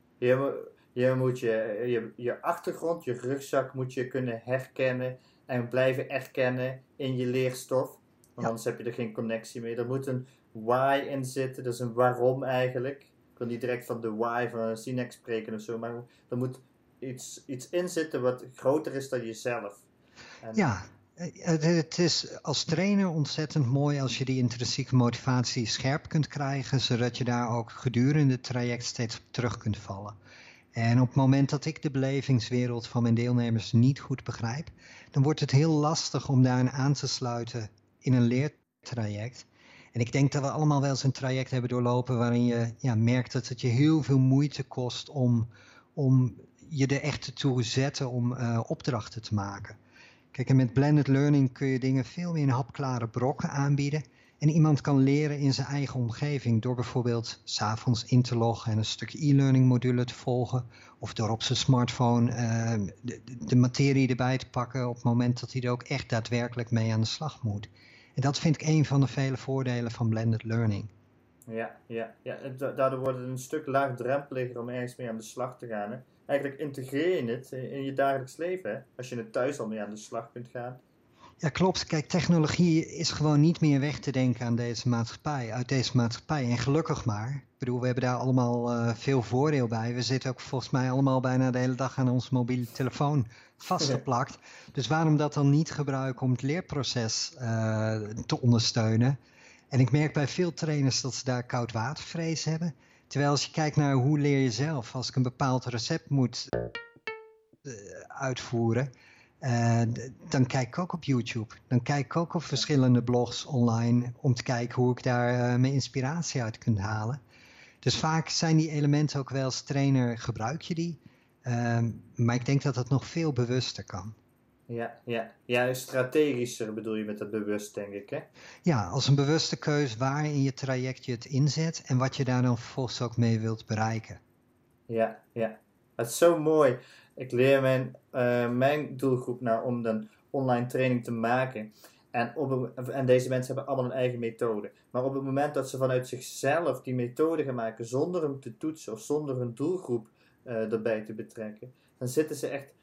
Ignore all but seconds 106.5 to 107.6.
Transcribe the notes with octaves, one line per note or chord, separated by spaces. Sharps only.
A#1
A#4
A4